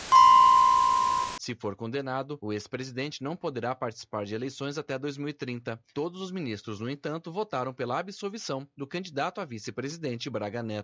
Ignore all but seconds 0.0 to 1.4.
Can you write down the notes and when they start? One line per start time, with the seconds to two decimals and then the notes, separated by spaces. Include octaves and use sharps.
0.12 B5 C6